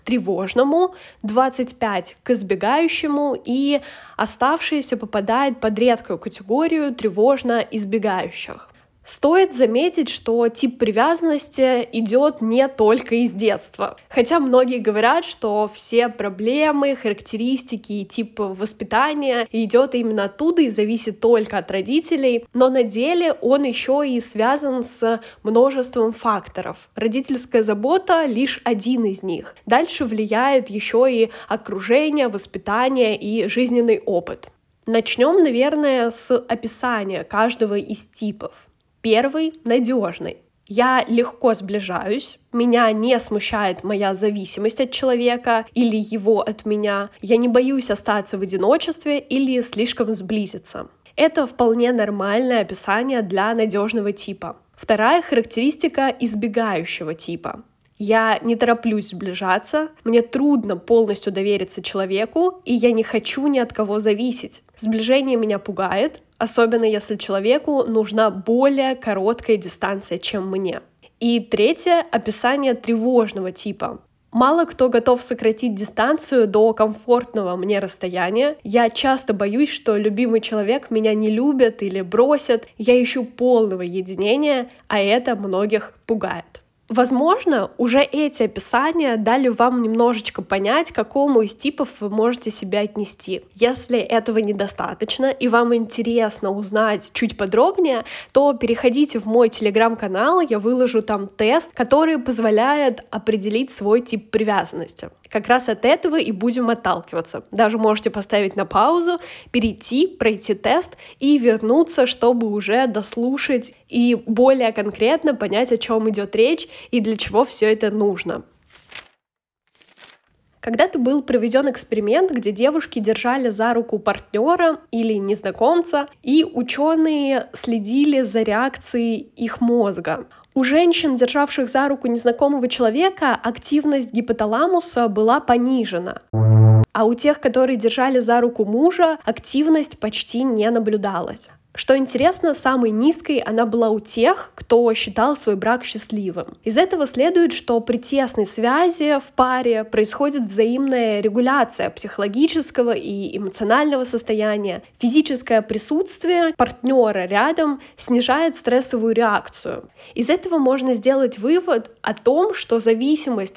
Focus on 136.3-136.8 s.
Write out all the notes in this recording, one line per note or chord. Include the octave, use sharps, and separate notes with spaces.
A2